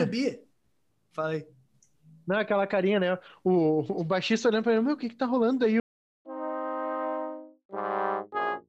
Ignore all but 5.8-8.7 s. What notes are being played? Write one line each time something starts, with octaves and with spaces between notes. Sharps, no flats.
C4 D#4
G#2 G3
A#1 F#2 G#4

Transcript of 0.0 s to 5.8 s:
Eu subi. Falei. Não, aquela carinha, né? O, o baixista olhando pra ele, meu, o que que tá rolando aí?